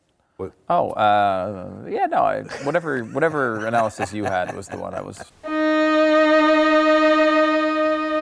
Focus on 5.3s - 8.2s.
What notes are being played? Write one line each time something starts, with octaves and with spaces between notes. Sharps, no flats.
D#4 D#5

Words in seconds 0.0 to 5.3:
What? Oh, uh, yeah, no, I, whatever whatever analysis you had was the one I was